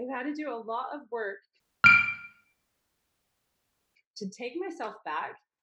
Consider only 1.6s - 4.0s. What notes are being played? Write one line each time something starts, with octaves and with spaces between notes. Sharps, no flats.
F6 D7